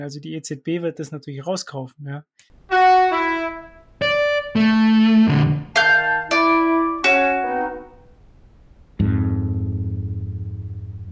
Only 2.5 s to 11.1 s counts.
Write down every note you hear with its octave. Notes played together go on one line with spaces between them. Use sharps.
F#4
E4
D5
A3
F2 D3
D#3 F5 A5 G6
E4 D5
C#4 F#4
B3 C4 D#4
F2 G#2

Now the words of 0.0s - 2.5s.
Also die EZB wird das natürlich rauskaufen, ja